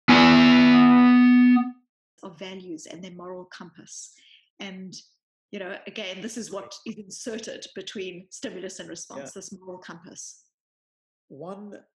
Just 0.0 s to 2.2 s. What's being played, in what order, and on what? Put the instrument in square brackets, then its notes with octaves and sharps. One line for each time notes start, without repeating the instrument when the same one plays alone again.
[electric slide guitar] B3 G#5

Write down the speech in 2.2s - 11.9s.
of values and their moral compass. And you know, again, this is what is inserted between stimulus and response, yeah. this moral compass. One